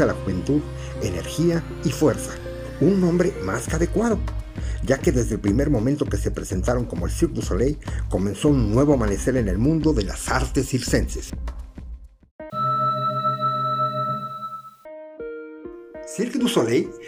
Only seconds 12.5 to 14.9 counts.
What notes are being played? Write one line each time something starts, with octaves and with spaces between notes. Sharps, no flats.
C3 G#3 D#5 E6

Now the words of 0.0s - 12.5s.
la juventud, energía y fuerza. Un nombre más que adecuado, ya que desde el primer momento que se presentaron como el Cirque du Soleil comenzó un nuevo amanecer en el mundo de las artes circenses.